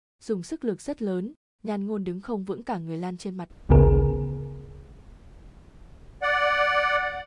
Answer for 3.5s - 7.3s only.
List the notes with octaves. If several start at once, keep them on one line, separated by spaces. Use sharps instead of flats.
A1 D2 C#3 B3 G#4 A#4
D5 F#5